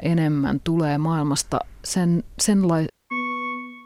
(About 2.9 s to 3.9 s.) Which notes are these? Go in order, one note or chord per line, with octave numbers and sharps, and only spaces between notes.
B3 C#6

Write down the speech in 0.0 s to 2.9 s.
enemmän tulee maailmasta sen, senlai,